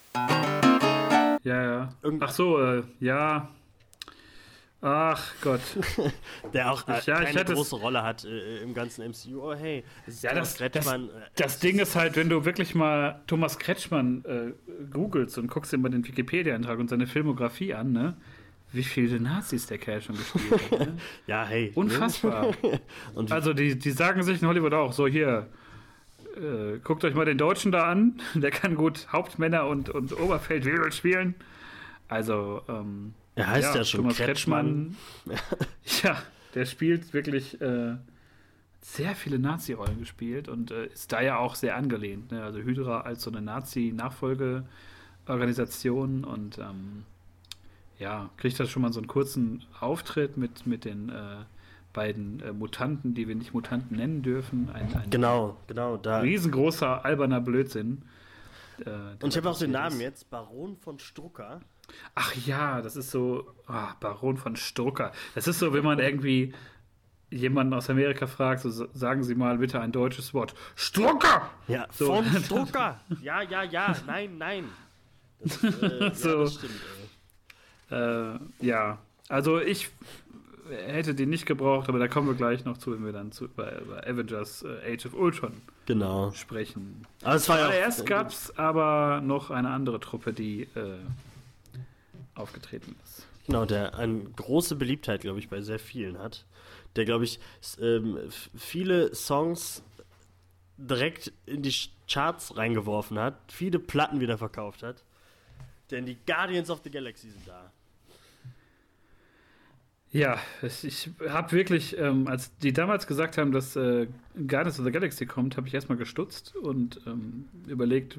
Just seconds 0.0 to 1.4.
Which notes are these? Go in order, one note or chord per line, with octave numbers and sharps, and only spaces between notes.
B2
B2 D#3 A#4 C5 A#5
D3 G3
A#3 C4 D#4 F4 C5
C#3 A3 D#4 G#4
A#3 D4 E5 F#5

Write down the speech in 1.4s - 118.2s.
Ja, ja. Ach so, äh, ja. Ach Gott. der auch äh, ja, keine es- große Rolle hat äh, im ganzen MCU. Oh, hey, das Ja, Thomas das, das, Kretschmann. äh, das Ding ist halt, wenn du wirklich mal Thomas Kretschmann äh, googelst und guckst dir mal den Wikipedia-Eintrag und seine Filmografie an, ne? Wie viele Nazis der Kerl schon gespielt hat. Ne? Ja, hey. Unfassbar. Also die, die sagen sich in Hollywood auch so, hier, äh, guckt euch mal den Deutschen da an, der kann gut Hauptmänner und, und Oberfeldwebel spielen. Also, ähm, er heißt ja, schon Thomas Kretschmann. Kretschmann. ja, der spielt wirklich äh, sehr viele Nazi-Rollen gespielt und äh, ist da ja auch sehr angelehnt. Ne? Also Hydra als so eine Nazi-Nachfolgeorganisation und ähm, ja, kriegt da schon mal so einen kurzen Auftritt mit, mit den äh, beiden äh, Mutanten, die wir nicht Mutanten nennen dürfen. Ein, ein Genau, genau. Da. riesengroßer, alberner Blödsinn. äh, Und ich habe auch den Namen ist. jetzt, Baron von Strucker. Ach ja, das ist so, ah, Baron von Strucker. Das ist so, wenn man irgendwie jemanden aus Amerika fragt, so sagen Sie mal bitte ein deutsches Wort. Strucker! Ja, So. von Strucker. ja, ja, ja, nein, nein. Das, äh, So. ja, das stimmt. Ey. Äh, ja, also ich hätte den nicht gebraucht, aber da kommen wir gleich noch zu, wenn wir dann zu, bei, bei Avengers äh, Age of Ultron Genau. sprechen. Aber es war ja auch- Zuerst gab es aber noch eine andere Truppe, die äh, aufgetreten ist. Genau, der eine große Beliebtheit, glaube ich, bei sehr vielen hat. Der, glaube ich, ähm, viele Songs direkt in die Charts reingeworfen hat, viele Platten wieder verkauft hat. Denn die Guardians of the Galaxy sind da. Ja, ich habe wirklich, ähm, als die damals gesagt haben, dass äh, Guardians of the Galaxy kommt, habe ich erstmal gestutzt und ähm, überlegt,